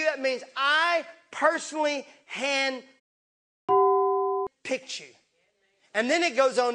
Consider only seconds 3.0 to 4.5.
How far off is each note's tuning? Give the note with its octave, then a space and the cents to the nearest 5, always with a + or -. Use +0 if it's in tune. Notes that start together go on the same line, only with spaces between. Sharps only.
G4 +0 F#5 +0 B5 +45